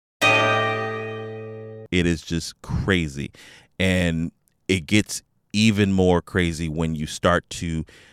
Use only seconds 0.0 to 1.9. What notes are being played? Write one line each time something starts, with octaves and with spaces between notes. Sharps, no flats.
A2 G4 D#5